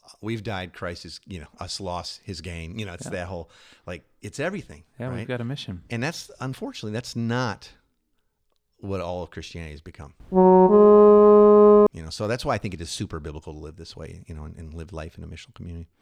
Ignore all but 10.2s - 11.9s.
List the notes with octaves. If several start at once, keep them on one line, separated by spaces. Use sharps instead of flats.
F#3
G#3